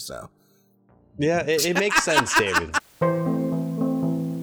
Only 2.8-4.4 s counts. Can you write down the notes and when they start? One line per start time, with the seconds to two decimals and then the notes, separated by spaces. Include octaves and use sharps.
3.01 E3 C5
3.26 A3 C4
3.52 E3
3.78 A3 C4
4.03 E3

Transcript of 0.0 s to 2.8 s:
So yeah, it, it makes sense, David.